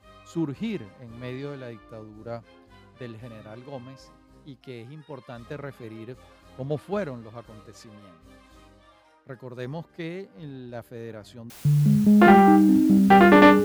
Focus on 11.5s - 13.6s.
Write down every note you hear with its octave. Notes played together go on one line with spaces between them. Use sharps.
D3
G#3
G#3
F4
G3 G4
D#4
C4
G3
G3 G4
F4
D4 G#4
D4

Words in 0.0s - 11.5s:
surgir en medio de la dictadura del general Gómez y que es importante referir cómo fueron los acontecimientos. Recordemos que la Federación